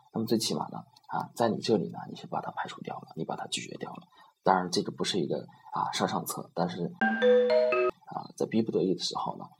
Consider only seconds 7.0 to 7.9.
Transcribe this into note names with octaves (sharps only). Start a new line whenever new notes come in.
A3
B4
D#5
F#4